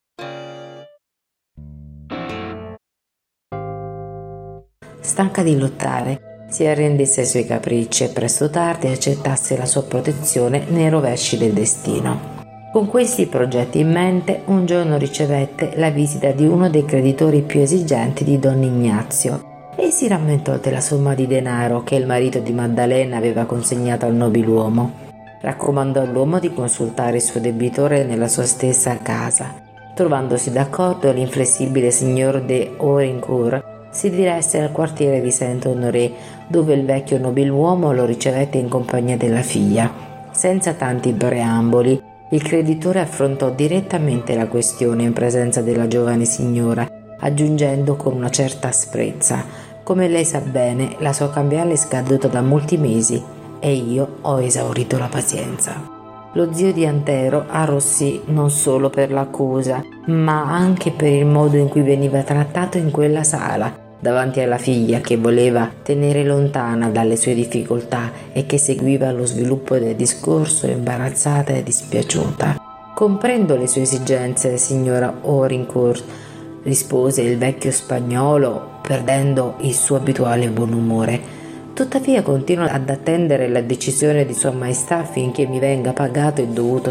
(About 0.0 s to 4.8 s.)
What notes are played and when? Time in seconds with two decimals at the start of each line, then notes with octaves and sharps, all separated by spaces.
0.19 C#3 A#3 F4 C#5 D5 G5
1.57 D2
2.12 A#1 E3 C4 D4 E4 F#4
2.29 F#2 A3
3.52 G#1 G4 C5 F5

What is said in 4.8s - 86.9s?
stanca di lottare, si arrendesse ai suoi capricci e presto tardi accettasse la sua protezione nei rovesci del destino. Con questi progetti in mente, un giorno ricevette la visita di uno dei creditori più esigenti di Don Ignazio e si rammentò della somma di denaro che il marito di Maddalena aveva consegnato al nobiluomo. Raccomandò all'uomo di consultare il suo debitore nella sua stessa casa. Trovandosi d'accordo, l'inflessibile signor de Orincourt si diresse al quartiere di Saint-Honoré, dove il vecchio nobiluomo lo ricevette in compagnia della figlia. Senza tanti preamboli, il creditore affrontò direttamente la questione in presenza della giovane signora, aggiungendo con una certa asprezza come lei sa bene, la sua cambiale è scaduta da molti mesi e io ho esaurito la pazienza. Lo zio di Antero arrossì non solo per l'accusa, ma anche per il modo in cui veniva trattato in quella sala, davanti alla figlia che voleva tenere lontana dalle sue difficoltà e che seguiva lo sviluppo del discorso imbarazzata e dispiaciuta. Comprendo le sue esigenze, signora Orincourt, rispose il vecchio spagnolo, perdendo il suo abituale buon umore. Tuttavia continuo ad attendere la decisione di Sua Maestà affinché mi venga pagato il dovuto